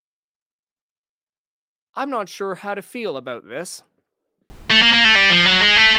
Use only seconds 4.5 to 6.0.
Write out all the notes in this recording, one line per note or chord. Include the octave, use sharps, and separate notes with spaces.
A3
A#3
A#3
A3
G3
F3
F#3
G#3
A3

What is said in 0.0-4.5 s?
I'm not sure how to feel about this.